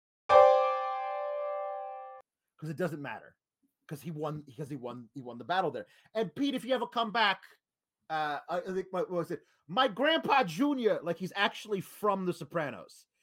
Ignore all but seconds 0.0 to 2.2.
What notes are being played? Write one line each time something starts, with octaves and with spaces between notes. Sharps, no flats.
C5 D5 G5 G#5 D6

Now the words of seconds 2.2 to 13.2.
because it doesn't matter because he won because he won he won the battle there. And Pete, if you ever come back, uh, I think what was it? My grandpa Junior, like he's actually from The Sopranos.